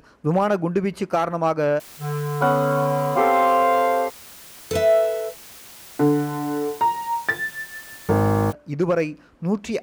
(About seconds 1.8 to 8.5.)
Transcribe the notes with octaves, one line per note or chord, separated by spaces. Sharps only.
D3
B3 C#4 F#5
C4 G4 A4 C5 F5
A4 B4 E5
D3
A#5
A6
G#1